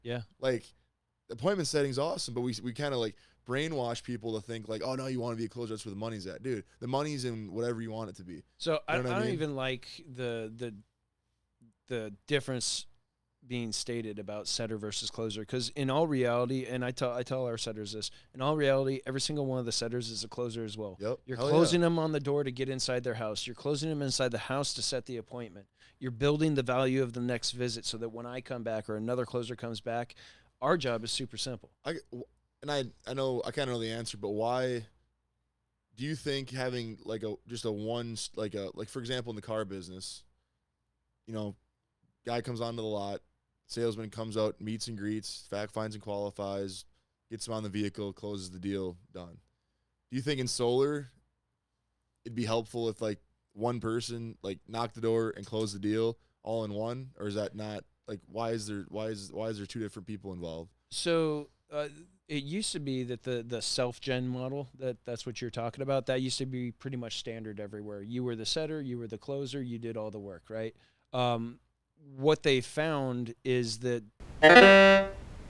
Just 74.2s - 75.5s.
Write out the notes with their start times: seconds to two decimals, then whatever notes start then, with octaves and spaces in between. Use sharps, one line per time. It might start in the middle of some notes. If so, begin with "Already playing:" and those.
74.43 D#3
74.49 F3
74.55 B3
74.61 G3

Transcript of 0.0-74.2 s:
Yeah. Like appointment setting's awesome, but we we kind of like brainwash people to think like, oh no, you want to be a closer. That's where the money's at, dude. The money's in whatever you want it to be. So I, know what I I don't mean? even like the the the difference being stated about setter versus closer because in all reality and I tell I tell our setters this in all reality every single one of the setters is a closer as well Yep. you're Hell yeah. closing them on the door to get inside their house you're closing them inside the house to set the appointment you're building the value of the next visit so that when I come back or another closer comes back our job is super simple I and I I know I kind of know the answer, but why do you think having like a just a one like a like for example in the car business, you know, guy comes onto the lot, salesman comes out, meets and greets, fact finds and qualifies, gets him on the vehicle, closes the deal, done. Do you think in solar it'd be helpful if like one person like knocked the door and closed the deal all in one, or is that not like why is there why is why is there two different people involved? So uh, it used to be that the the self gen model that that's what you're talking about. That used to be pretty much standard everywhere. You were the setter, you were the closer, you did all the work, right? Um, what they found is that